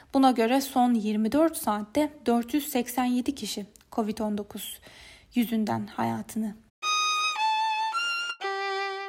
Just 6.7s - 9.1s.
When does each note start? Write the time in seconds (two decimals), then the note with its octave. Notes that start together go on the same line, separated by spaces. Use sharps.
6.84 D#6
7.38 A5
7.94 F6
8.42 G4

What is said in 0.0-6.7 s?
Buna göre son 24 saatte 487 kişi Covid-19 yüzünden hayatını